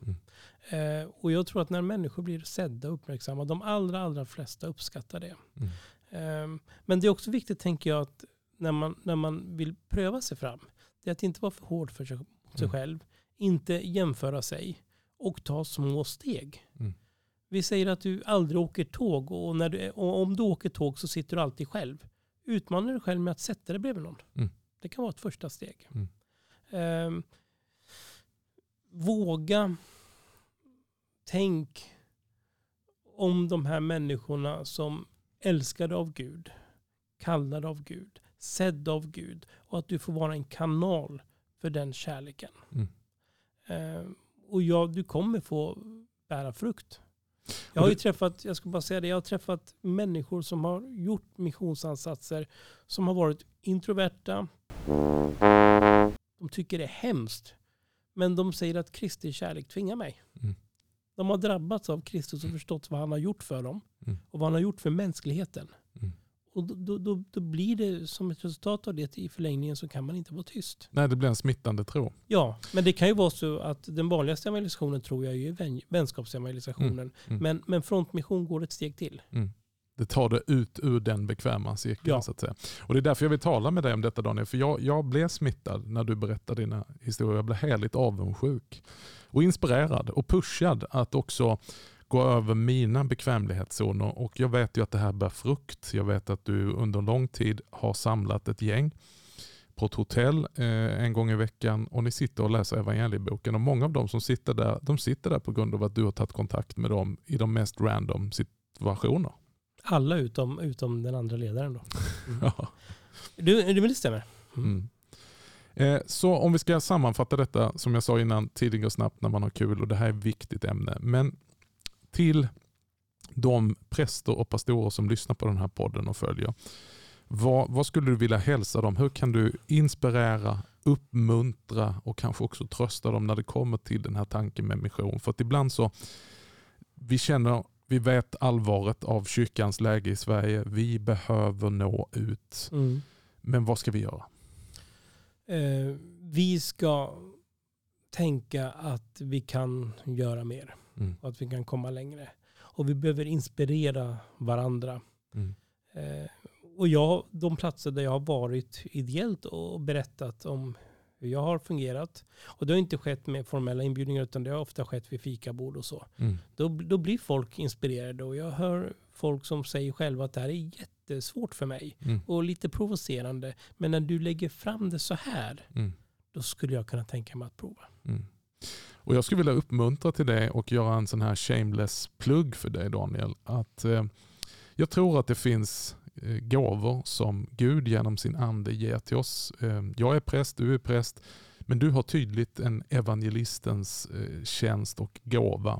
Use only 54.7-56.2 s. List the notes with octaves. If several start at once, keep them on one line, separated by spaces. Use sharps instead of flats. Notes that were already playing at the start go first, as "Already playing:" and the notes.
D2
G#2
G#2